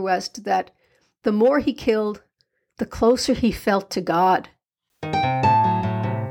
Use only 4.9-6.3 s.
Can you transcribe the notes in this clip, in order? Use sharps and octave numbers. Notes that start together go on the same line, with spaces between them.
D#3
G5
C3
A2 A5
F#3
A2
C3